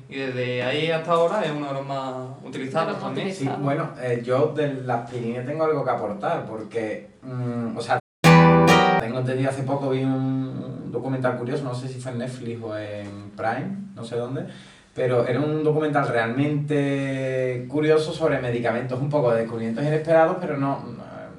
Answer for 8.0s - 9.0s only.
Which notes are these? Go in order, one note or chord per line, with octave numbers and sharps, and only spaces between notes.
E2 G3 G4 B4 D5 A5
F#3 G4 A#4 D#5